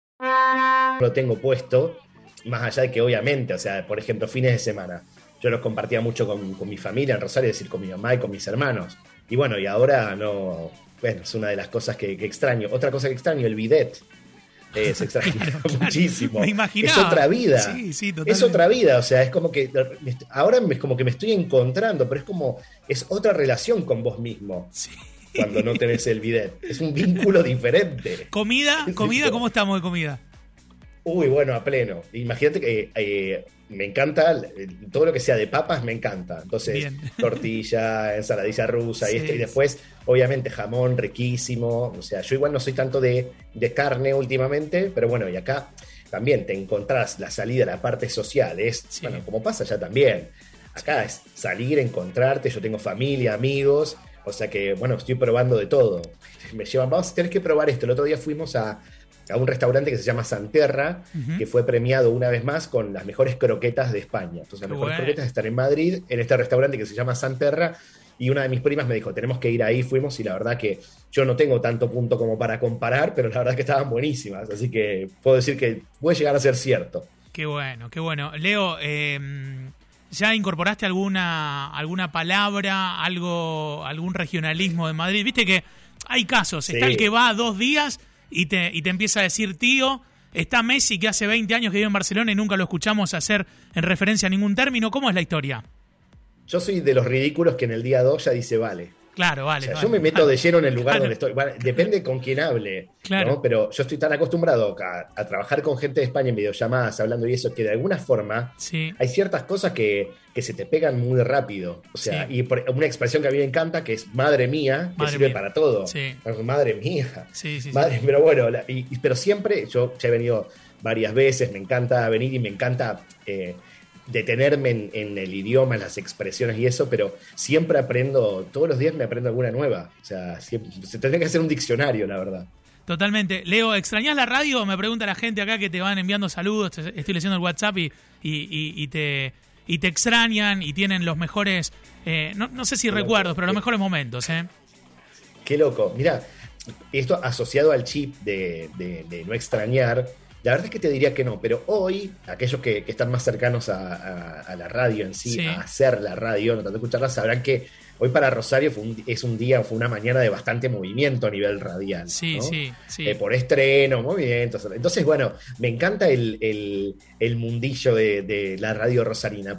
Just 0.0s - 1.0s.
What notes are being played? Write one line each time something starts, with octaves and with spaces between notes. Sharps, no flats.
C4
C4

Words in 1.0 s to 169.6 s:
lo tengo puesto, más allá de que obviamente, o sea, por ejemplo, fines de semana yo los compartía mucho con, mi familia en Rosario, es decir, con mi mamá y con mis hermanos. Y bueno, y ahora no, bueno, es una de las cosas que, extraño. Otra cosa que extraño, el bidet. Eh, se extraña muchísimo. Me imaginaba. Es otra vida. Sí, sí, es totalmente. otra vida, o sea, es como que ahora es como que me estoy encontrando, pero es como, es otra relación con vos mismo. Sí. Cuando no tenés el bidet. Es un vínculo diferente. ¿Comida? ¿Comida? ¿Cómo estamos de comida? Uy, bueno, a pleno. Imagínate que eh, me encanta, todo lo que sea de papas me encanta. Entonces, Bien. tortilla, ensaladilla rusa Sí. y esto. Y después, obviamente, jamón riquísimo. O sea, yo igual no soy tanto de, de carne últimamente, pero bueno, y acá también te encontrás la salida, la parte social. Es, Sí. bueno, como pasa ya también. Acá es salir, encontrarte. Yo tengo familia, amigos. O sea que, bueno, estoy probando de todo. Me llevan, vamos, tenés que probar esto. El otro día fuimos a, a un restaurante que se llama Santerra, que fue premiado una vez más con las mejores croquetas de España. Entonces, las Qué mejores bueno. croquetas están en Madrid, en este restaurante que se llama Santerra. Y una de mis primas me dijo, tenemos que ir ahí, fuimos y la verdad que yo no tengo tanto punto como para comparar, pero la verdad que estaban buenísimas, así que puedo decir que puede llegar a ser cierto. Qué bueno, qué bueno. Leo, eh, ¿ya incorporaste alguna, alguna palabra, algo, algún regionalismo de Madrid? Viste que hay casos, está el que va dos días y te, y te empieza a decir tío, está Messi que hace 20 años que vive en Barcelona y nunca lo escuchamos hacer en referencia a ningún término. ¿Cómo es la historia? Yo soy de los ridículos que en el día 2 ya dice vale. Claro, vale. O sea, vale. yo me meto de lleno en el lugar Claro. donde estoy. Bueno, depende con quién hable. Claro. ¿no? Pero yo estoy tan acostumbrado a, a trabajar con gente de España en videollamadas, hablando y eso, que de alguna forma Sí, hay ciertas cosas que, que se te pegan muy rápido. O sea, Sí. y por- una expresión que a mí me encanta, que es madre mía, que Madre sirve mía. para todo. Sí. Madre mía. sí, sí. sí. Madre, pero bueno, la- y- y- pero siempre, yo ya he venido varias veces, me encanta venir y me encanta eh, detenerme en, en el idioma, en las expresiones y eso, pero siempre aprendo, todos los días me aprendo alguna nueva. O sea, siempre, se tendría que hacer un diccionario, la verdad. Totalmente. Leo, ¿extrañás la radio? Me pregunta la gente acá que te van enviando saludos. te- Estoy leyendo el WhatsApp y, y, y- y te, y te extrañan y tienen los mejores, eh, no, no sé si Qué loco. recuerdos, pero los mejores momentos. ¿eh? Qué loco. Mira, esto asociado al chip de, de- de no extrañar, la verdad es que te diría que no, pero hoy, aquellos que, que están más cercanos a, a- a la radio en sí, Sí. a hacer la radio, no tanto escucharla, sabrán que hoy para Rosario fue un- es un día, fue una mañana de bastante movimiento a nivel radial. Sí, ¿no? sí, sí. Eh, por estreno, movimientos. Entonces, bueno, me encanta el, el- el mundillo de, de la radio rosarina.